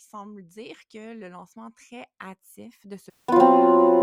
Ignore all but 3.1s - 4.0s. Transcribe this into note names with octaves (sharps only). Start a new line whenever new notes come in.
F#3 B3 C4 F4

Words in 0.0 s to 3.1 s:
semblent dire que le lancement très hâtif de ce